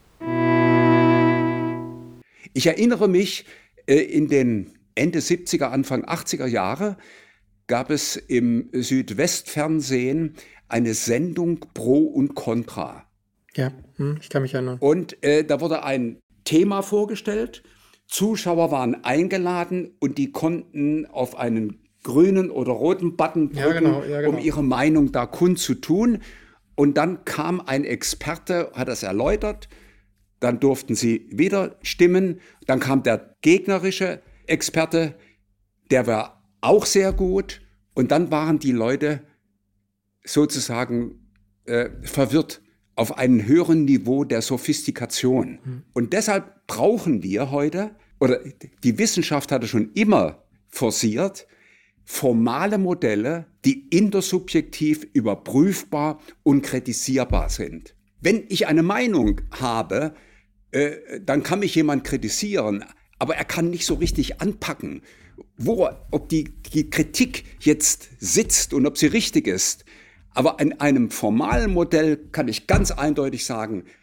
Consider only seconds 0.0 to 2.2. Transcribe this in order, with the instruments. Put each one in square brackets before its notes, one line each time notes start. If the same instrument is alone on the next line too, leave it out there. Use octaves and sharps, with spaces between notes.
[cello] B2 E4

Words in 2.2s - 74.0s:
Ich erinnere mich, äh, in den Ende 70er, Anfang 80er Jahre gab es im Südwestfernsehen eine Sendung Pro und Contra. Ja, hm, ich kann mich erinnern. Und äh, da wurde ein Thema vorgestellt Zuschauer waren eingeladen und die konnten auf einen grünen oder roten Button drücken, ja, genau, ja, genau. um ihre Meinung da kundzutun. Und dann kam ein Experte, hat das erläutert. Dann durften sie wieder stimmen. Dann kam der gegnerische Experte, der war auch sehr gut. Und dann waren die Leute sozusagen äh, verwirrt auf einem höheren Niveau der Sophistikation. Mhm. Und deshalb brauchen wir heute, oder die Wissenschaft hatte schon immer forciert, formale Modelle, die intersubjektiv überprüfbar und kritisierbar sind. Wenn ich eine Meinung habe, äh, dann kann mich jemand kritisieren, aber er kann nicht so richtig anpacken, wo, ob die, die Kritik jetzt sitzt und ob sie richtig ist. Aber in einem formalen Modell kann ich ganz eindeutig sagen,